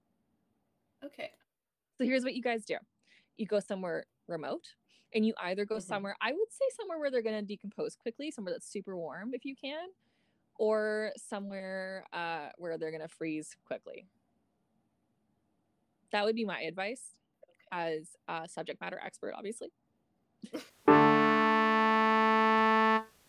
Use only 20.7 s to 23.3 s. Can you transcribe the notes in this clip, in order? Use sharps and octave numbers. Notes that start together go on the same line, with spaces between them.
D3 A3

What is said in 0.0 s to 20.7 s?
Okay. So here's what you guys do: you go somewhere remote, and you either go Mhm. somewhere. I would say somewhere where they're going to decompose quickly, somewhere that's super warm if you can, or somewhere uh, where they're going to freeze quickly. That would be my advice as a subject matter expert, obviously.